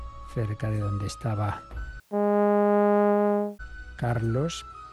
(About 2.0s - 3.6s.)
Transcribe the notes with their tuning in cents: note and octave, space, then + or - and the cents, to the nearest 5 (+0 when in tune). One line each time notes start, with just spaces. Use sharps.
G#3 -15